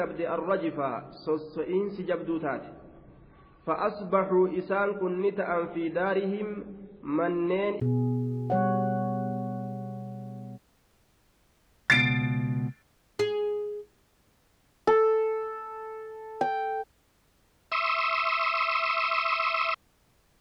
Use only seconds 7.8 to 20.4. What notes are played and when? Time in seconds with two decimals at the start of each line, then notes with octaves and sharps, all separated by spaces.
7.81 B2 G#4
8.50 G3 C#5 F#5
11.90 C#2 B2 A6 C7 D7
13.19 G#4
14.87 A4
16.41 G5
17.72 E5 C6 C#6 D#6 E6